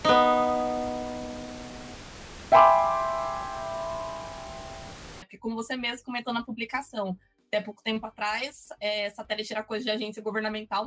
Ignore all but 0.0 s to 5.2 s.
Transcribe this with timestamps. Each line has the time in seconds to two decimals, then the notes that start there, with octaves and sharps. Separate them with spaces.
0.05 B3 D#4
2.52 E5 G5 G#5 B5 C6 D6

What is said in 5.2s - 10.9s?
Porque como você mesmo comentou na publicação, até pouco tempo atrás, é, satélite era coisa de agência governamental,